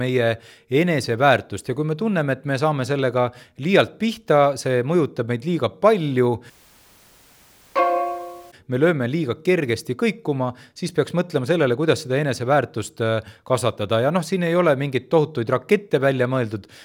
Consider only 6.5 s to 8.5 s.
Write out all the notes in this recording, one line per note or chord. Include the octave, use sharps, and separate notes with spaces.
F4 C5 C#5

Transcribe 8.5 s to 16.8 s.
me lööme liiga kergesti kõikuma, siis peaks mõtlema sellele, kuidas seda eneseväärtust äh, kasvatada ja noh, siin ei ole mingeid tohutuid rakette välja mõeldud.